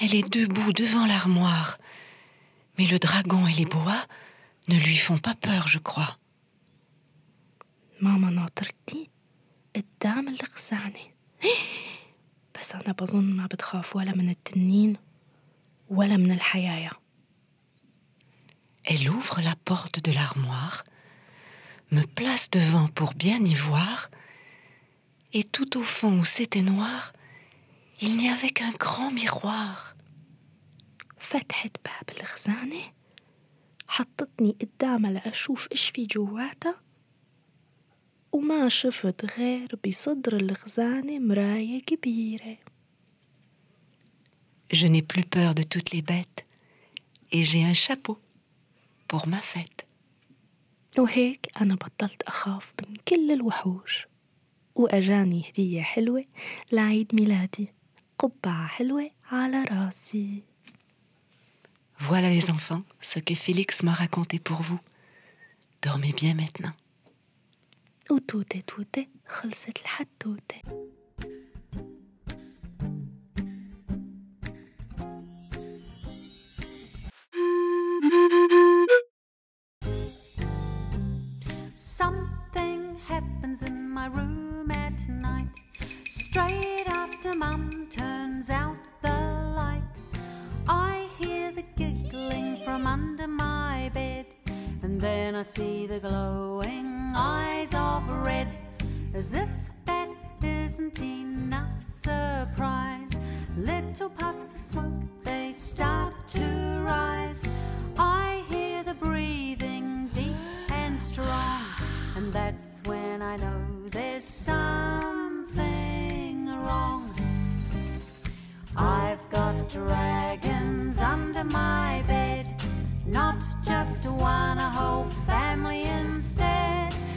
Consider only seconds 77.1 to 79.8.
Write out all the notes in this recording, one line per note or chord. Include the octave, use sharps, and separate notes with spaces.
F4
D4
F4
F4
F4
B4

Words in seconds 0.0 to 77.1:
Elle est debout devant l'armoire. Mais le dragon et les boas ne lui font pas peur, je crois. ماما ناطرتني قدام الخزانة بس أنا بظن ما بتخاف ولا من التنين ولا من الحيايا Elle ouvre la porte de l'armoire, me place devant pour bien y voir, et tout au fond où c'était noir, il n'y avait qu'un grand miroir. فتحت باب الخزانة حطتني قدامها لأشوف إيش في جواتها وما شفت غير بصدر الخزانة مراية كبيرة Je n'ai plus peur de toutes les bêtes, et j'ai un chapeau pour ma fête. وهيك أنا بطلت أخاف من كل الوحوش وأجاني هدية حلوة لعيد ميلادي قبعة حلوة على راسي Voilà les enfants, ce que Félix m'a raconté pour vous. Dormez bien maintenant. وتوتة توتة خلصت الحتوتة